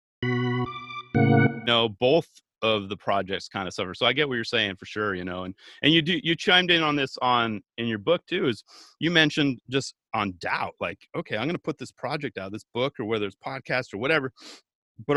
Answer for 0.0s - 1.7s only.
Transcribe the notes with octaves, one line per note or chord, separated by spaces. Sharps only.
B2 F#4 B5
D6
A2 C#3 A#3 F#5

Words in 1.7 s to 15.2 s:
know, both of the projects kind of suffer. So I get what you're saying for sure, you know. And and you do you chimed in on this on in your book too is you mentioned just on doubt like okay, I'm going to put this project out, this book or whether it's podcast or whatever, but